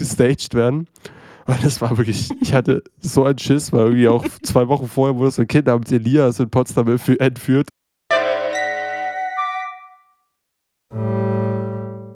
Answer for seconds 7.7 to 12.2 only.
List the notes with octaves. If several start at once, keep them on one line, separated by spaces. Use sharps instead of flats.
G#2 C5 D5 E5
F#5 A#6 B6
D6
A2 G3